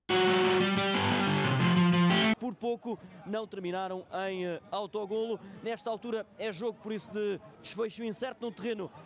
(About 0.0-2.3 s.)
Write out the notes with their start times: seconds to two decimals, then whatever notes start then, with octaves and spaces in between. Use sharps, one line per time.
0.10 G3 F#4
0.27 G3
0.43 G3
0.60 G3
0.77 G3 G4
0.94 B3
1.10 G3
1.27 D3
1.44 C3
1.60 F3
1.76 F3
1.93 F3
2.10 A3 G4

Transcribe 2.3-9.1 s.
por pouco não terminaram em eh, autogolo. Nesta altura é jogo, por isso, de desfecho incerto no terreno,